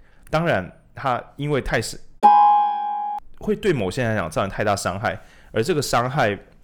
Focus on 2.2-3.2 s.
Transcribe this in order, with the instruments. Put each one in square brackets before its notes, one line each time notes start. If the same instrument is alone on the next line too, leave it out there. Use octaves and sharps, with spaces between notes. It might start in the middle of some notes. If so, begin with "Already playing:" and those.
[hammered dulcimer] G5 G#5 B5 C6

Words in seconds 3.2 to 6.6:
会对某些人来讲造成太大伤害，而这个伤害，